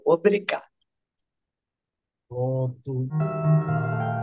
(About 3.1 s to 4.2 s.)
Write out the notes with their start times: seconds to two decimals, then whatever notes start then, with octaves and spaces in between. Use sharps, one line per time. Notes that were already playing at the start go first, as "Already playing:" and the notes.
Already playing: D#3 F#3
3.20 G3 E5
3.44 D#3
3.61 E5
3.67 A#2 F5
3.77 E5
3.84 F5
3.92 A3
4.00 G5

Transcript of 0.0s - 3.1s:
obrigado. Pronto,